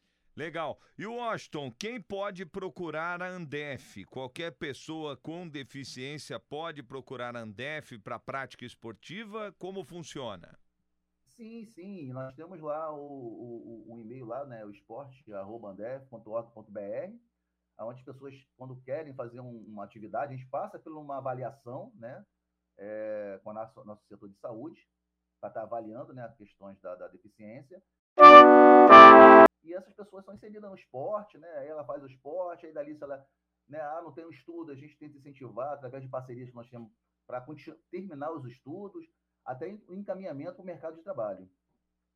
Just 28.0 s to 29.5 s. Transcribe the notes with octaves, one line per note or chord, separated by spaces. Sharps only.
B3 D4 F#4 D5
A3 C4 E4 G4 D5